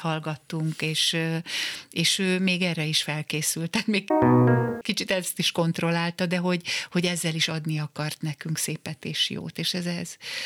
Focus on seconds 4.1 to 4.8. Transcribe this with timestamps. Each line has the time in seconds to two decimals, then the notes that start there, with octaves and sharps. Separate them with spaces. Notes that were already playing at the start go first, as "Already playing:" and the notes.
Already playing: D#4 F#4
4.22 B2
4.47 A#3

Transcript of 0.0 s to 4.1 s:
hallgattunk, és, és ő még erre is felkészült, tehát még